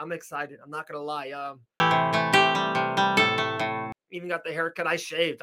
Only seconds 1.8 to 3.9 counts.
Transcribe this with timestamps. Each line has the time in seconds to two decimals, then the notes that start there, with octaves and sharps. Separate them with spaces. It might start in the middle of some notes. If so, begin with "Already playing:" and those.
Already playing: A2 E3 A3 E4 G4
1.91 C3
2.13 E3 A3
2.33 C3 G4
2.55 G3
2.75 C3
2.97 G3
3.17 A2 A4
3.38 A3
3.59 A2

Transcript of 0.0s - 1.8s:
I'm excited. I'm not gonna lie. Um,